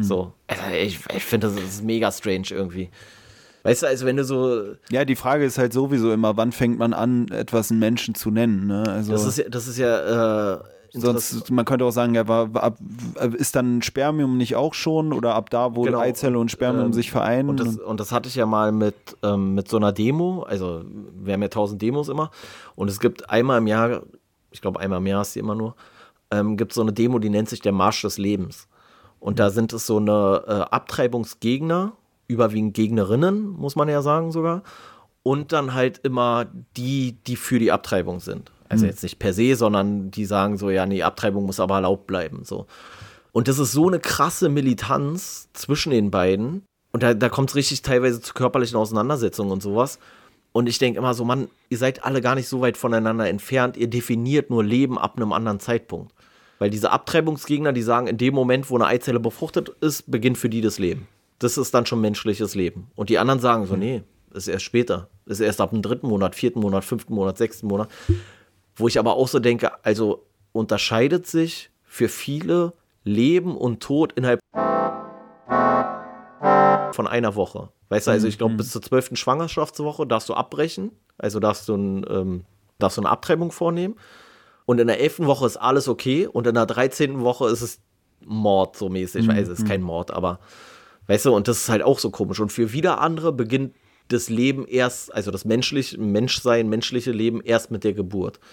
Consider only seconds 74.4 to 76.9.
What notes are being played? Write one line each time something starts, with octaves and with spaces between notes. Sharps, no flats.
G2 E3 A3 C4
E2 B2 A3 C4 F#4
D3 G3 C4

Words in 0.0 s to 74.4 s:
So. Also ich, ich finde, das ist mega strange irgendwie. Weißt du, also wenn du so. Ja, die Frage ist halt sowieso immer, wann fängt man an, etwas einen Menschen zu nennen? Ne? Also das ist ja, das ist ja äh, Sonst, man könnte auch sagen, ja, war, war, ist dann Spermium nicht auch schon oder ab da, wo genau. Eizelle und Spermium ähm, sich vereinen? Und das, und das, hatte ich ja mal mit, ähm, mit so einer Demo, also wir haben ja tausend Demos immer und es gibt einmal im Jahr, ich glaube einmal im Jahr ist die immer nur, ähm, gibt so eine Demo, die nennt sich der Marsch des Lebens. Und da sind es so eine äh, Abtreibungsgegner, überwiegend Gegnerinnen, muss man ja sagen sogar. Und dann halt immer die, die für die Abtreibung sind. Also hm. jetzt nicht per se, sondern die sagen so, ja, nee, Abtreibung muss aber erlaubt bleiben. So. Und das ist so eine krasse Militanz zwischen den beiden. Und da, da kommt es richtig teilweise zu körperlichen Auseinandersetzungen und sowas. Und ich denke immer so, Mann, ihr seid alle gar nicht so weit voneinander entfernt. Ihr definiert nur Leben ab einem anderen Zeitpunkt. Weil diese Abtreibungsgegner, die sagen, in dem Moment, wo eine Eizelle befruchtet ist, beginnt für die das Leben. Das ist dann schon menschliches Leben. Und die anderen sagen so, nee, ist erst später. Ist erst ab dem dritten Monat, vierten Monat, fünften Monat, sechsten Monat. Wo ich aber auch so denke, also unterscheidet sich für viele Leben und Tod innerhalb